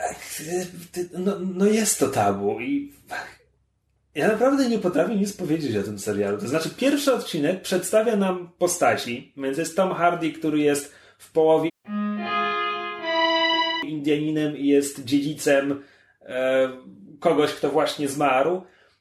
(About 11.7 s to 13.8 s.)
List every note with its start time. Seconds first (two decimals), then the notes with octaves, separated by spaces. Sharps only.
11.86 G#3
12.20 F4 G#4
13.01 E4 B5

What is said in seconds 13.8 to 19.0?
Indianinem i jest dziedzicem e, kogoś, kto właśnie zmarł,